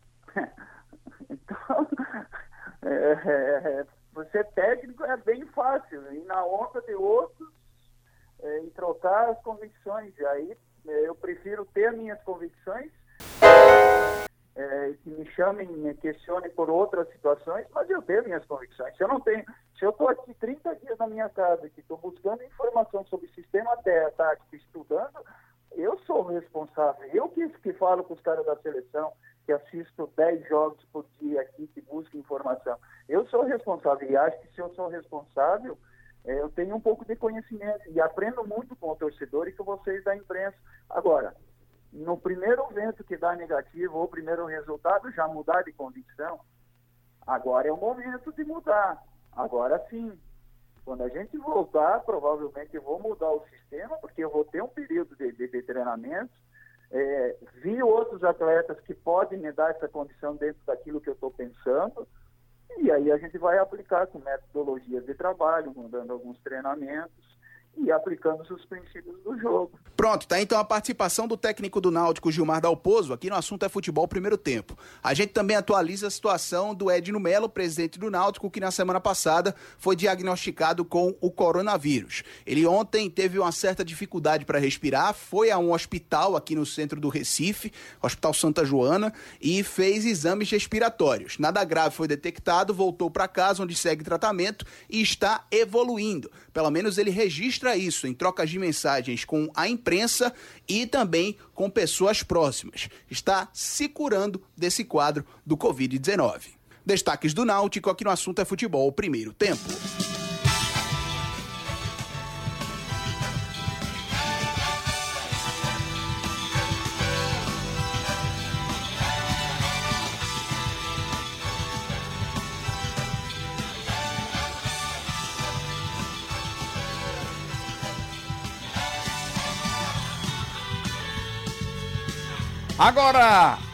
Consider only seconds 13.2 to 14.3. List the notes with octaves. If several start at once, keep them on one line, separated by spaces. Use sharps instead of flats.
E4 G#4 B4 C5 D#5 A5
F#5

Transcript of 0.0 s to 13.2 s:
então, é, é, você técnico é bem fácil, e na onda de outros, é, trocar as convicções. E aí é, eu prefiro ter minhas convicções,